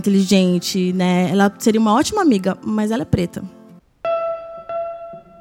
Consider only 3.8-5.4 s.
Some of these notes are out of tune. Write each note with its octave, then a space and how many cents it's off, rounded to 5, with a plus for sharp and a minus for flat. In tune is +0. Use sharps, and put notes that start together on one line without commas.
E5 +15
E5 +40